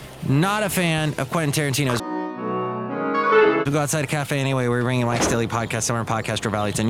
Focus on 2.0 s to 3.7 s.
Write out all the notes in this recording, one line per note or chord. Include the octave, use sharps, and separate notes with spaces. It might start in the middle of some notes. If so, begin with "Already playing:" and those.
Already playing: F#3 B3 D#4
B2 F#3 A3
D#3 G#3 C#4
C#5
B4
A4
C#3 E3 A3 E4 G#4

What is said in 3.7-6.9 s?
We go outside a cafe anyway, we're bringing Mike's Daily Podcast, Summer Podcast, Valleyton.